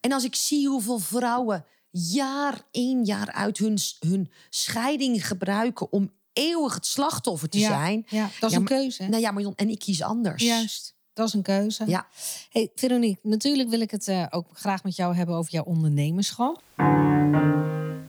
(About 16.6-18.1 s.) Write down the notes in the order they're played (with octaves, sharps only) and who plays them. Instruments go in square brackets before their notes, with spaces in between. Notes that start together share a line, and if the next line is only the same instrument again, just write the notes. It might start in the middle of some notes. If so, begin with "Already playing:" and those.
[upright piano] A1 F#2 [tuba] D3
[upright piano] D#3 C4